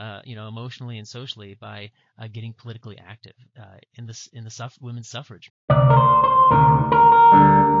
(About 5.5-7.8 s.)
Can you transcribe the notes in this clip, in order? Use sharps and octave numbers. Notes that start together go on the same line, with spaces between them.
D2 C3 D5
A#4
C5
C5
D2 C3 D#3 A#4
A#4
A#4
D2 D3 G3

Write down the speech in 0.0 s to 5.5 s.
uh, you know emotionally and socially by uh, getting politically active uh, in this in the suff- women's suffrage